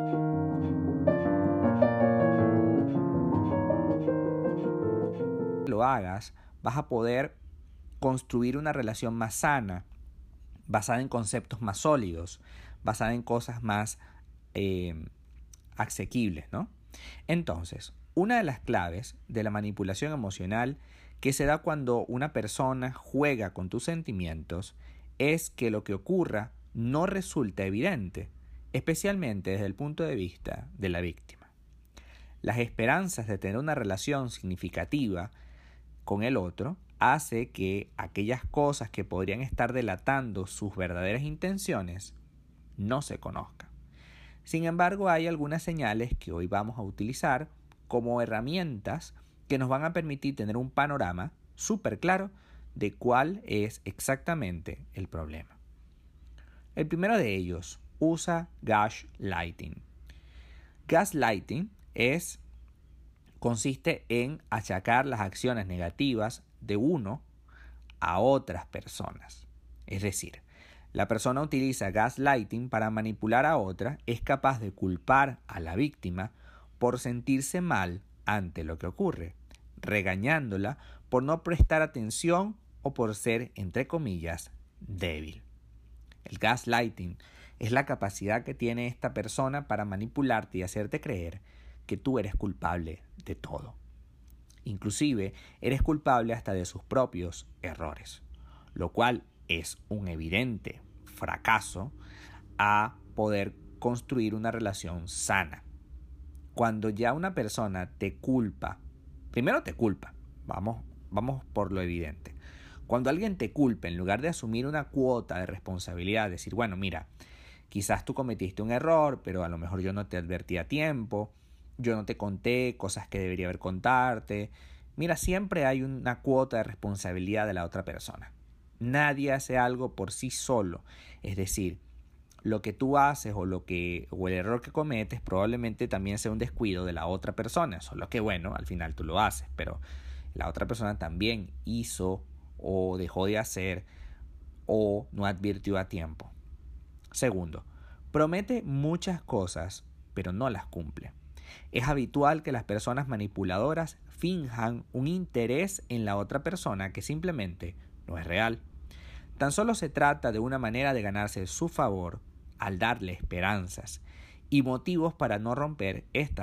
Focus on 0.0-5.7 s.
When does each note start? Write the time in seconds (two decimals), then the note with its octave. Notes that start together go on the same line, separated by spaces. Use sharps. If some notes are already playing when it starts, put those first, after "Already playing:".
Already playing: D#3 F5
0.13 D#3
0.32 F#2
0.51 F2
0.69 F2
0.88 C#3
1.07 F3 D5
1.25 G2
1.44 F3
1.63 A#2 C#5
1.82 A#2 D5
2.00 A#2 C#5
2.20 E3 C#5
2.38 A2
2.57 A2
2.76 C#3
2.95 F3
3.13 E2
3.32 G#2
3.51 G#2 C#5
3.70 E3 D5
3.88 D#3 C#5
4.07 D#3 C5
4.26 D#3 B4
4.44 F3 C5
4.63 F3 A#4
4.82 A2 A4
5.01 F3 B4
5.19 C3 A#4
5.38 F3 A4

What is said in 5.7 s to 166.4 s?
lo hagas, vas a poder construir una relación más sana, basada en conceptos más sólidos, basada en cosas más eh, asequibles, ¿no? Entonces, una de las claves de la manipulación emocional que se da cuando una persona juega con tus sentimientos es que lo que ocurra no resulta evidente, especialmente desde el punto de vista de la víctima las esperanzas de tener una relación significativa con el otro hace que aquellas cosas que podrían estar delatando sus verdaderas intenciones no se conozcan. Sin embargo, hay algunas señales que hoy vamos a utilizar como herramientas que nos van a permitir tener un panorama súper claro de cuál es exactamente el problema. El primero de ellos usa gaslighting. Gaslighting es consiste en achacar las acciones negativas de uno a otras personas. Es decir, la persona utiliza gaslighting para manipular a otra, es capaz de culpar a la víctima por sentirse mal ante lo que ocurre, regañándola por no prestar atención o por ser, entre comillas, débil. El gaslighting es la capacidad que tiene esta persona para manipularte y hacerte creer que tú eres culpable de todo. Inclusive eres culpable hasta de sus propios errores, lo cual es un evidente fracaso a poder construir una relación sana. Cuando ya una persona te culpa, primero te culpa, vamos, vamos por lo evidente. Cuando alguien te culpa, en lugar de asumir una cuota de responsabilidad, decir, bueno, mira, quizás tú cometiste un error, pero a lo mejor yo no te advertí a tiempo, yo no te conté cosas que debería haber contarte. Mira, siempre hay una cuota de responsabilidad de la otra persona. Nadie hace algo por sí solo. Es decir, lo que tú haces o lo que o el error que cometes probablemente también sea un descuido de la otra persona, solo que bueno, al final tú lo haces, pero la otra persona también hizo o dejó de hacer o no advirtió a tiempo. Segundo, promete muchas cosas, pero no las cumple. Es habitual que las personas manipuladoras finjan un interés en la otra persona que simplemente no es real. Tan solo se trata de una manera de ganarse su favor al darle esperanzas y motivos para no romper esta